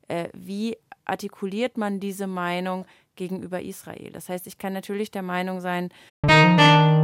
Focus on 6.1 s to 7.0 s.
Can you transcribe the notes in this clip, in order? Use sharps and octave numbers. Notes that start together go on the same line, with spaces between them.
D3
D#3 D#4
F3
D#3 D4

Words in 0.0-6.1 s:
wie artikuliert man diese Meinung gegenüber Israel. Das heißt, ich kann natürlich der Meinung sein,